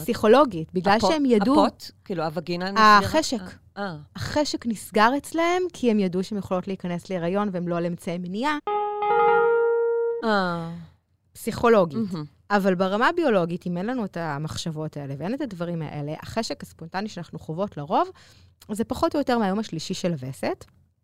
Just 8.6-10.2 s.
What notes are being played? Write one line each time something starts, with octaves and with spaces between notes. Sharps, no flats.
G#4
G#4
A#4
G#4
A#4